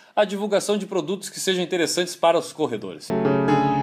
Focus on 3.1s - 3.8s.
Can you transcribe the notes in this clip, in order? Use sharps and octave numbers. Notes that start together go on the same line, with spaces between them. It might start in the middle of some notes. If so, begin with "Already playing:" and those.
Already playing: C#3 F#3 A3 G4
C#3
D3 G#4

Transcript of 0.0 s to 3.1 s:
a divulgação de produtos que sejam interessantes para os corredores.